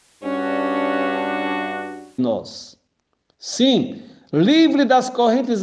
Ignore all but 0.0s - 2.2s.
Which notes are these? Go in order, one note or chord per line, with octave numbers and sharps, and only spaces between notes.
G2 C#4 D4 F#4